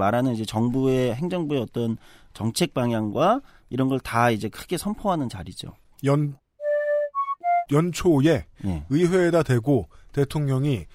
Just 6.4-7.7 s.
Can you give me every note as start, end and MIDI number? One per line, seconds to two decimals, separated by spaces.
6.61 7.03 74
7.15 7.32 85
7.41 7.59 77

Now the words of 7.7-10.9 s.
연초에 예. 의회에다 대고 대통령이